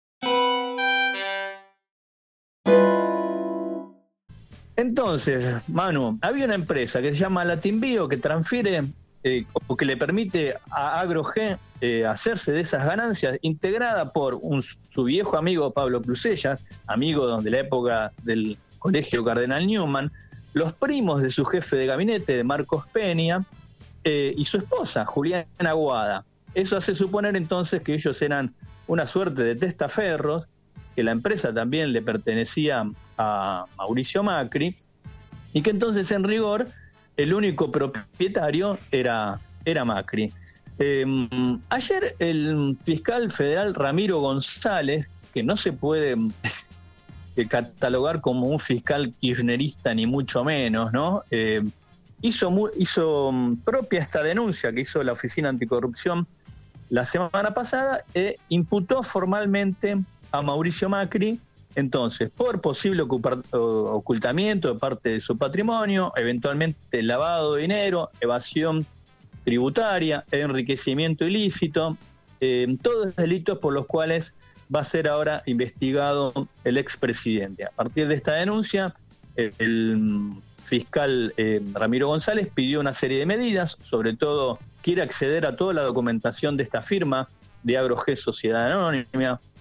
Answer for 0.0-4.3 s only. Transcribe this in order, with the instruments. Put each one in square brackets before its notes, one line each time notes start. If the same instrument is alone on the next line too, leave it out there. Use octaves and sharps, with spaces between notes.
[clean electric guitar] C4 B4 [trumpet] F#5
[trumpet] G5
G3
[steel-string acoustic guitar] G3 C#4 E4 F4 B4 D#5